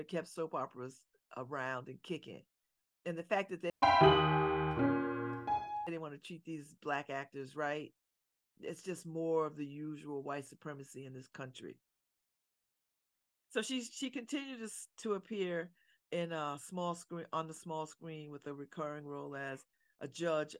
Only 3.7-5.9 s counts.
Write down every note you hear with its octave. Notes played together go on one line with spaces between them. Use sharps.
E5 F5 G5 B5 C6
D#2 G4 G#5 D#6 F#7
A#2 C#4
G#5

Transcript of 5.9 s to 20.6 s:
didn't want to treat these Black actors right, it's just more of the usual white supremacy in this country. So she she continued to, to appear in a small screen on the small screen with a recurring role as a judge